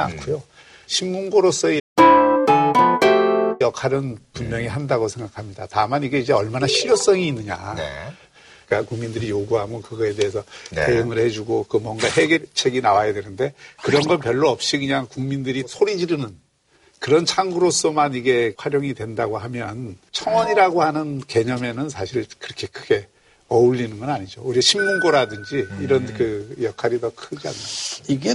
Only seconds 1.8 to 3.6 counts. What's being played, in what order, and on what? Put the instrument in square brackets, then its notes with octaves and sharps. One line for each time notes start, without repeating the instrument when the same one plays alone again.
[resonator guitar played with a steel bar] A2 E4 [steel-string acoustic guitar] D4 C5
[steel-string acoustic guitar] D3 E3 G#5 [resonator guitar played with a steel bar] A4
[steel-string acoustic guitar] G#2 F3 [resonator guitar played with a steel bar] B3
[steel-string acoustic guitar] F2 A3 F#4 [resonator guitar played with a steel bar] G4 C5 E5